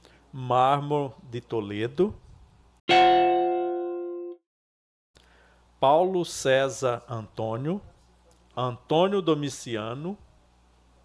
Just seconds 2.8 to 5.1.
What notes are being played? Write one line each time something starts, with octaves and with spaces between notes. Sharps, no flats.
F4 C5 E5 F#5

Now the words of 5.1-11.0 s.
Paulo César Antônio, Antônio Domiciano,